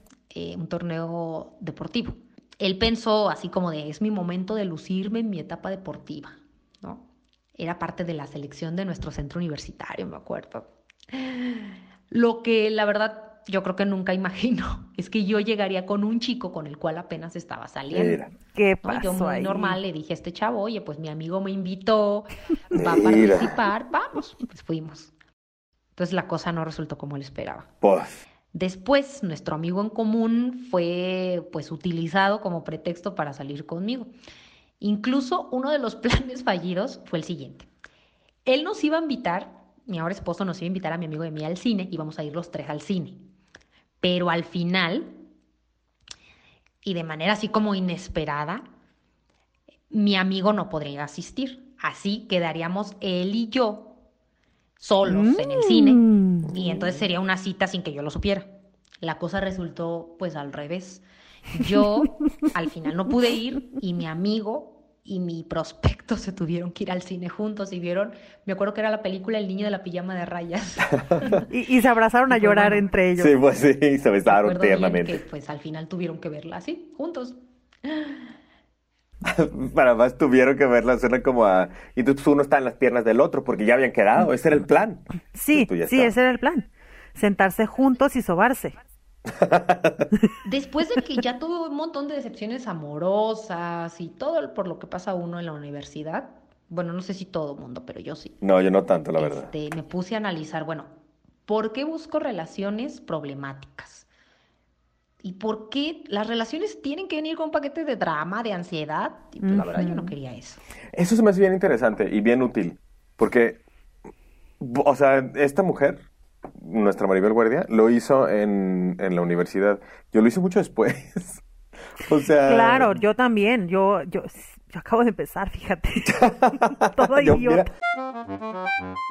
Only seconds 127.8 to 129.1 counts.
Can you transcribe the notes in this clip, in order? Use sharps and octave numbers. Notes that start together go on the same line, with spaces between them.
F5
C4
A#3
G2
A3
F#3
G5
F#2
C6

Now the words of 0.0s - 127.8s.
eh, un torneo deportivo. Él pensó así como de, es mi momento de lucirme en mi etapa deportiva, ¿no? Era parte de la selección de nuestro centro universitario, me acuerdo. Lo que la verdad yo creo que nunca imagino es que yo llegaría con un chico con el cual apenas estaba saliendo. ¿Qué ¿no? Y Yo pasó muy ahí? normal le dije a este chavo, oye, pues mi amigo me invitó, va a participar, vamos, pues fuimos. Entonces la cosa no resultó como él esperaba. Pues, Después, nuestro amigo en común fue pues utilizado como pretexto para salir conmigo. Incluso uno de los planes fallidos fue el siguiente. Él nos iba a invitar, mi ahora esposo nos iba a invitar a mi amigo y a mí al cine, íbamos a ir los tres al cine. Pero al final, y de manera así como inesperada, mi amigo no podría asistir. Así quedaríamos él y yo solos en el cine Mm. y entonces sería una cita sin que yo lo supiera. La cosa resultó pues al revés. Yo al final no pude ir y mi amigo y mi prospecto se tuvieron que ir al cine juntos y vieron, me acuerdo que era la película El niño de la pijama de rayas. Y, y se abrazaron a llorar bueno. entre ellos. sí, pues sí, se besaron tiernamente. que pues al final tuvieron que verla así, juntos. Para más tuvieron que verla, suena como a... Y entonces uno está en las piernas del otro porque ya habían quedado, ese era el plan. Sí, sí, ese era el plan. Sentarse juntos y sobarse. Después de que ya tuve un montón de decepciones amorosas y todo por lo que pasa uno en la universidad, bueno, no sé si todo el mundo, pero yo sí. No, yo no tanto, la verdad. Este, me puse a analizar, bueno, ¿por qué busco relaciones problemáticas? ¿Y por qué las relaciones tienen que venir con un paquete de drama, de ansiedad? Y pues, la verdad yo no quería eso. Eso se me hace bien interesante y bien útil, porque, o sea, esta mujer, nuestra Maribel Guardia, lo hizo en, en la universidad. Yo lo hice mucho después. o sea... Claro, yo también. Yo, yo, yo acabo de empezar, fíjate. Todo yo, idiota.